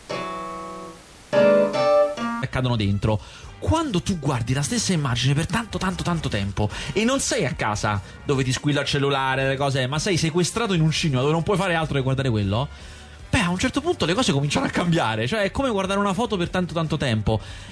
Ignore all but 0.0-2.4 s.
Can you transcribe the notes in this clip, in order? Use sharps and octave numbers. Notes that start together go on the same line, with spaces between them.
E3 F#3
D#3 G#3 A#3 D4 A4 B4
D4 A4 D5 G5
A#3